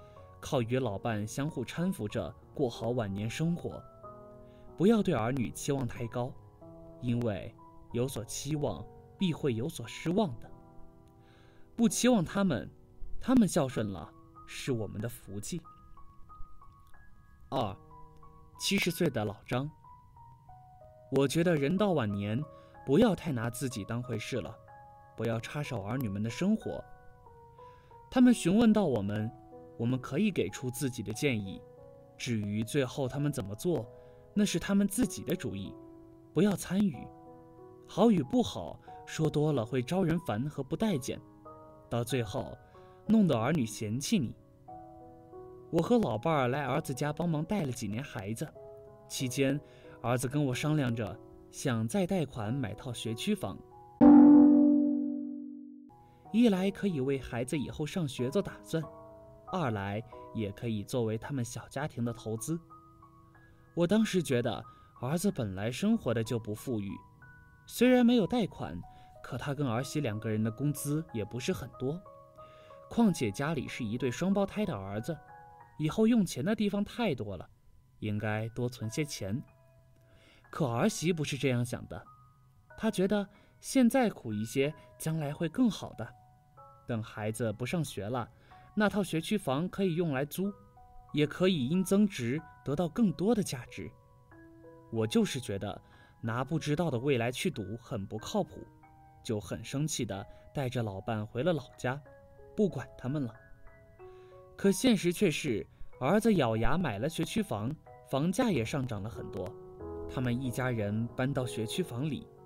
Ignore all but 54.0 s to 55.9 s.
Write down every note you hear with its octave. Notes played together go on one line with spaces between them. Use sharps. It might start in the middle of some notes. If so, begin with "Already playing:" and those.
B3 D4